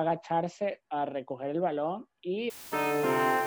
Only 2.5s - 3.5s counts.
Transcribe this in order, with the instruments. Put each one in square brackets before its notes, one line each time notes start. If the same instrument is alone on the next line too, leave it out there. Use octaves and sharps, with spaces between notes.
[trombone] D3 [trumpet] D#4 [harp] A4
[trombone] C3 [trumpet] C4 [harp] F4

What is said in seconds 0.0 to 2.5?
agacharse a recoger el balón y